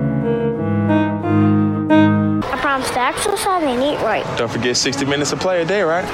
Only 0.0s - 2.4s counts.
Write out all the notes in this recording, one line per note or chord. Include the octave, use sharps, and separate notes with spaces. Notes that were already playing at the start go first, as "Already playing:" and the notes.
Already playing: D2 C#3 E3
A#3
G#2 E3
D#4
G#2 D#3 F4
G#2 D#3 D#4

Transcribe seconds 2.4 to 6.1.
I promise to exercise and eat right. Don't forget 60 minutes of play a day, right?